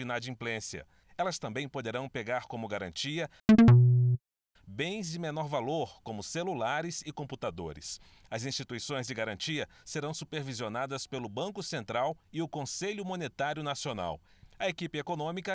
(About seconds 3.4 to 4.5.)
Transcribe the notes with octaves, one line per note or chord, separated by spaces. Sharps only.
A3
A#3
B2